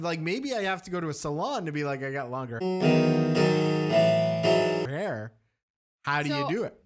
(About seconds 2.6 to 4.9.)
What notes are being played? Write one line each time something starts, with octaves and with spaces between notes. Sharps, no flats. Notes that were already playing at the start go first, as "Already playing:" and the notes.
Already playing: F#3
E2 D#3
G#2 D#3 F#3
A2 E3
G#2 E3 F#3